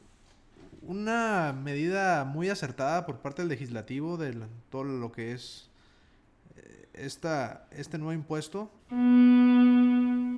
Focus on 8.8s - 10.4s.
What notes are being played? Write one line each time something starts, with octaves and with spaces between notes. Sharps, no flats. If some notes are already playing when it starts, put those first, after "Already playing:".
B3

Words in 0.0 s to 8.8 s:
una medida muy acertada por parte del legislativo de todo lo que es eh, esta, este nuevo impuesto.